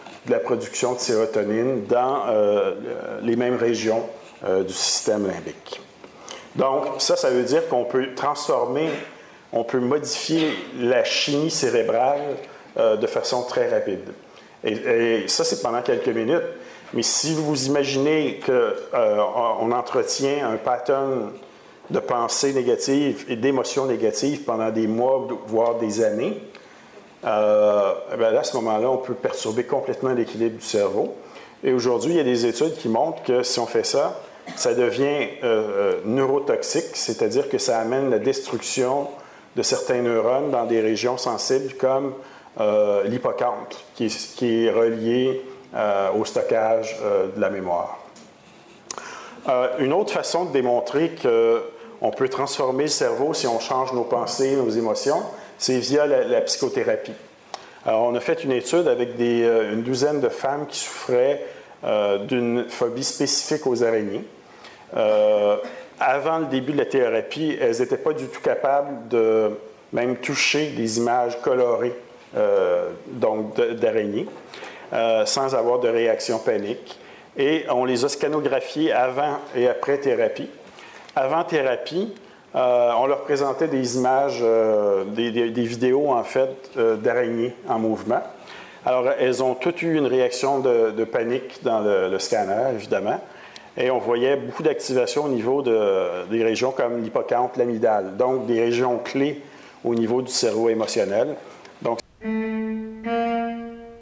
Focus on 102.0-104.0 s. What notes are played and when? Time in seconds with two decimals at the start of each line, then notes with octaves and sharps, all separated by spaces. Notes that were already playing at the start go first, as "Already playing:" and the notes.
102.22 A3
103.05 A#3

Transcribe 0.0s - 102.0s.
de la production de sérotonine dans euh, les mêmes régions euh, du système limbique. Donc, ça, ça veut dire qu'on peut transformer, on peut modifier la chimie cérébrale de façon très rapide. Et, ça, c'est pendant quelques minutes. Mais si vous imaginez qu'on euh, entretient un pattern de pensée négative et d'émotions négatives pendant des mois, voire des années, euh, ben là, à ce moment-là, on peut perturber complètement l'équilibre du cerveau. Et aujourd'hui, il y a des études qui montrent que si on fait ça, ça devient euh, euh, neurotoxique, c'est-à-dire que ça amène la destruction de certains neurones dans des régions sensibles comme euh, l'hippocampe, qui, est relié au stockage de la mémoire. une autre façon de démontrer qu'on peut transformer le cerveau si on change nos pensées, nos émotions, c'est via la, psychothérapie. On a fait une étude avec une douzaine de femmes qui souffraient d'une phobie spécifique aux araignées. Euh, avant le début de la thérapie, elles n'étaient pas du tout capables de même toucher des images colorées euh, donc d'araignées euh, sans avoir de réaction panique. Et on les a scanographiées avant et après thérapie. Avant thérapie, on leur présentait des images, des, vidéos en fait d'araignées en mouvement. Alors, elles ont toutes eu une réaction de, panique dans le scanner, évidemment et on voyait beaucoup d'activation au niveau de, des régions comme l'hippocampe, l'amygdale, donc des régions clés au niveau du cerveau émotionnel. Donc